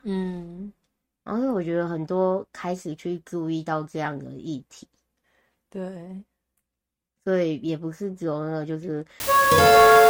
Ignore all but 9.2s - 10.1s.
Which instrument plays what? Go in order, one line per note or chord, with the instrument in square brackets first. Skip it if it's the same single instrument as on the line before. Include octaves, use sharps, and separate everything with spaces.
[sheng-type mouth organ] C#5
C#5
[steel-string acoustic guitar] B4
[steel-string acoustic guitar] A4 [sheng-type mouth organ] F5
[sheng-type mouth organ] C#5
F5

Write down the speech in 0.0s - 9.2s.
嗯，然后我觉得很多开始去注意到这样的议题。对，所以也不是只有那个，就是